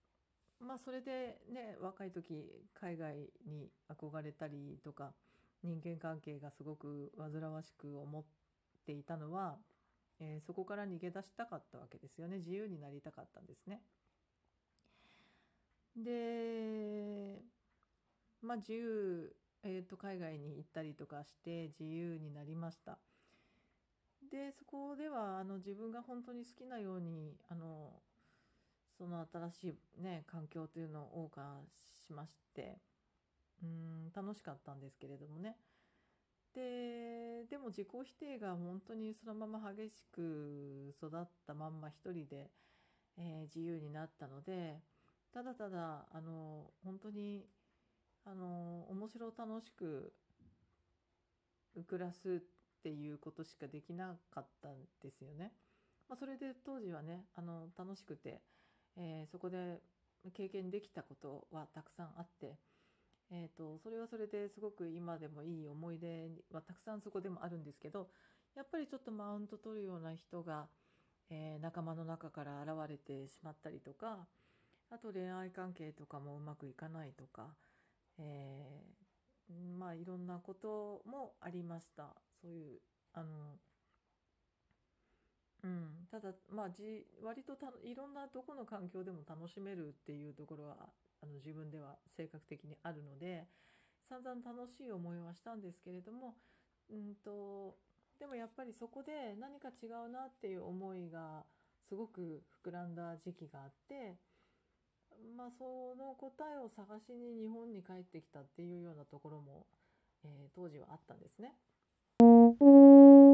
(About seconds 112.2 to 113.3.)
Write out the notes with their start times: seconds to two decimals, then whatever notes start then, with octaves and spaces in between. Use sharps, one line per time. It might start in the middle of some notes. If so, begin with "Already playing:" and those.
Already playing: A#3
112.62 C#4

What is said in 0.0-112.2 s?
まあそれでね若い時海外に憧れたりとか人間関係がすごく煩わしく思っていたのは、えー、そこから逃げ出したかったわけですよね自由になりたかったんですね。でまあ自由えー、と海外に行ったりとかして自由になりました。でそこではあの自分が本当に好きなようにあのその新しい、ね、環境というのを謳歌しましてうん楽しかったんですけれどもね。ででも自己否定が本当にそのまま激しく育ったまんま一人で、えー、自由になったのでただただあの本当にあの面白楽しく暮らすっていうことしかできなかったんですよね。まあ、それで当時はねあの楽しくて、えー、そこで経験できたことはたくさんあって、えーと、それはそれですごく今でもいい思い出はたくさんそこでもあるんですけどやっぱりちょっとマウント取るような人が、えー、仲間の中から現れてしまったりとかあと恋愛関係とかもうまくいかないとか、えー、まあいろんなこともありましたそういうあのうんただまあじ割とたいろんなどこの環境でも楽しめるっていうところはあの自分では性格的にあるので散々楽しい思いはしたんですけれどもうんとでもやっぱりそこで何か違うなっていう思いがすごく膨らんだ時期があって。まあ、その答えを探しに日本に帰ってきたっていうようなところも、えー、当時はあったんですね。